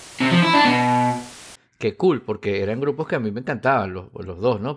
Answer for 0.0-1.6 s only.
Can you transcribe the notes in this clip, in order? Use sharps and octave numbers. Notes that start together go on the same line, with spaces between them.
C3
F3
E4
D4
B2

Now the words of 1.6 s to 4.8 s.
Qué cool, porque eran grupos que a mí me encantaban, los, los dos, ¿no?